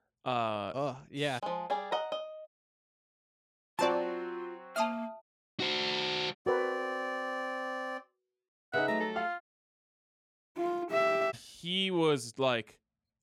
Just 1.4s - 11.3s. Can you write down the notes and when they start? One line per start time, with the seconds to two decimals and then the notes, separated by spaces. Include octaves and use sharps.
1.43 F3 G#3
1.70 G3 G#4 D5
1.92 D#5 F#5 A#5
2.12 D#5
3.79 F#3 C4 F4 F#4 D5 A5
4.76 A#3 E5 A5 D#6 F6
5.60 F#4 C5
6.46 C4 F#4 A#4 B4 D5
8.73 C#3 D#4 G#4 B4 E5 F#5
8.88 F#3 G3 A3 A#5
9.00 A4
9.16 F4 F5
10.57 F4
10.92 G4 E5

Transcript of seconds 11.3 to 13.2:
he was like